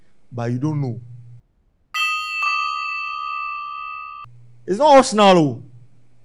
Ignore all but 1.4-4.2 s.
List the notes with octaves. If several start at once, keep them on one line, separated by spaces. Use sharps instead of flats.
D#6 B6 E7 G7
D6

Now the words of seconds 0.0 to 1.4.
But you don't know.